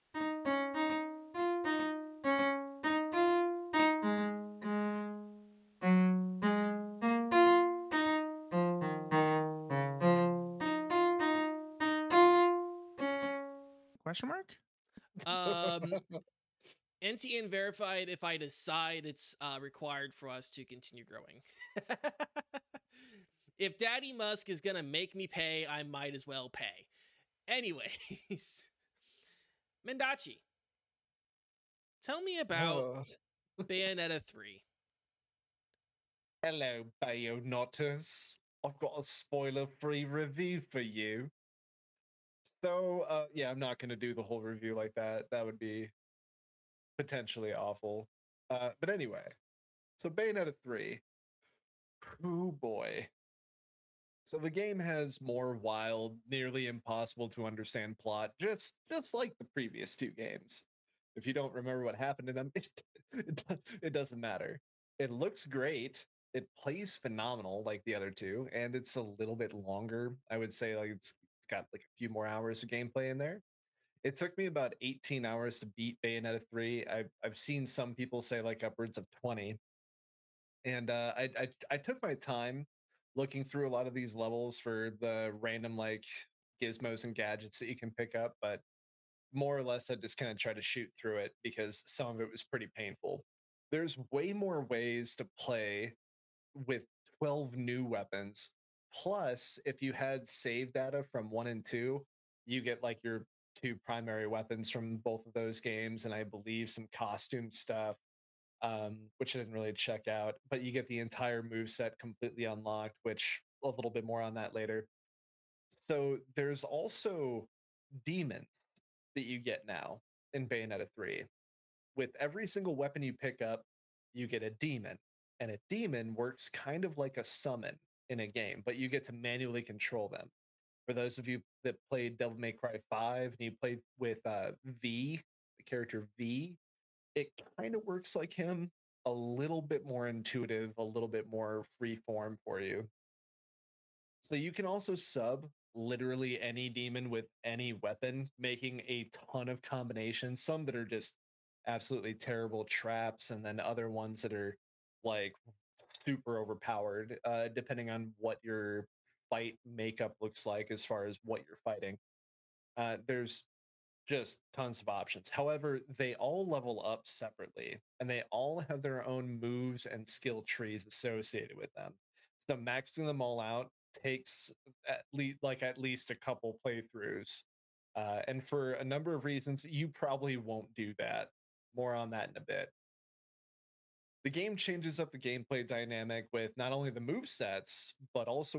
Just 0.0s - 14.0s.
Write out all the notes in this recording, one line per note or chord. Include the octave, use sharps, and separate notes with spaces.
D#4
C#4
D#4
F4
D#4
C#4
D#4
F4
D#4
G#3
G#3
F#3
G#3
A#3
F4
D#4
F3
D#3
D#3
C#3
F3
D#4
F4
D#4
D#4
F4
C#4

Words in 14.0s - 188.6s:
Question mark. um, NTN verified if I decide it's uh, required for us to continue growing. if Daddy Musk is gonna make me pay, I might as well pay. Anyways, Mendachi, tell me about Oh. Bayonetta 3. Hello, Bayonotters. I've got a spoiler-free review for you. So, uh, yeah, I'm not going to do the whole review like that. That would be potentially awful. Uh, but anyway, so Bayonetta 3. Oh boy. So the game has more wild, nearly impossible to understand plot, just just like the previous two games. If you don't remember what happened to them, it, it, it doesn't matter. It looks great. It plays phenomenal like the other two, and it's a little bit longer. I would say like it's, it's got like a few more hours of gameplay in there. It took me about 18 hours to beat Bayonetta 3. I've I've seen some people say like upwards of 20. and uh, I, I I took my time looking through a lot of these levels for the random like gizmos and gadgets that you can pick up, but more or less I just kind of tried to shoot through it because some of it was pretty painful. There's way more ways to play with 12 new weapons. Plus, if you had save data from one and two, you get like your two primary weapons from both of those games, and I believe some costume stuff, um, which I didn't really check out. But you get the entire move set completely unlocked, which a little bit more on that later. So there's also demons that you get now in Bayonetta 3. With every single weapon you pick up, you get a demon. And a demon works kind of like a summon in a game, but you get to manually control them. For those of you that played Devil May Cry 5 and you played with uh, V, the character V, it kind of works like him, a little bit more intuitive, a little bit more free form for you. So you can also sub literally any demon with any weapon, making a ton of combinations, some that are just absolutely terrible traps, and then other ones that are like super overpowered, uh, depending on what your fight makeup looks like as far as what you're fighting. Uh, there's just tons of options. However, they all level up separately and they all have their own moves and skill trees associated with them. So maxing them all out takes at least like at least a couple playthroughs. Uh, and for a number of reasons, you probably won't do that. More on that in a bit. The game changes up the gameplay dynamic with not only the move sets, but also